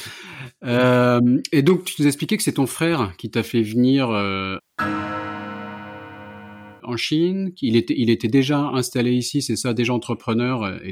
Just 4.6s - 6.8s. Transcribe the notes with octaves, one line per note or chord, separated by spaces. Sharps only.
F#1 G#2 D#3 E6 G#6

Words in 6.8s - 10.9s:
en Chine. Il était, il était déjà installé ici, c'est ça, déjà entrepreneur, et ouais.